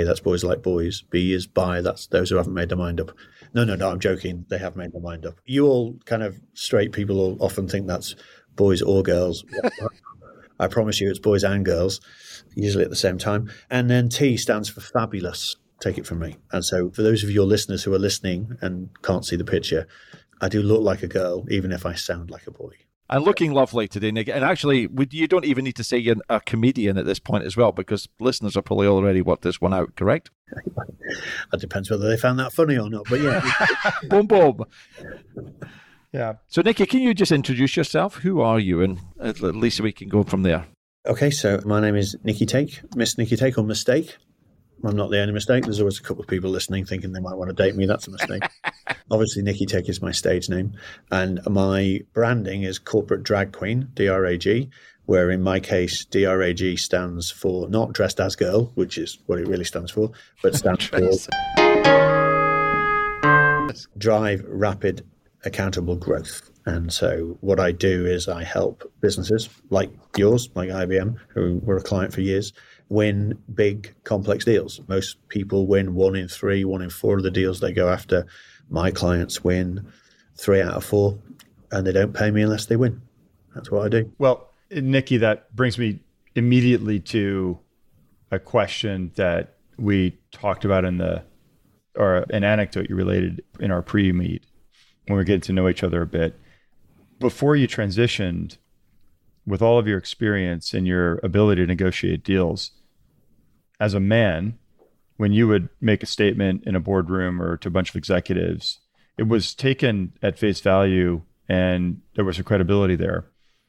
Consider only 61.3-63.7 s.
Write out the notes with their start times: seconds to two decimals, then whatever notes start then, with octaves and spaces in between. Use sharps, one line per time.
61.32 G5
61.57 D#4 F4 G#4
61.84 D#3 C#4 F4 G#5
62.09 G#4
63.23 D3 C5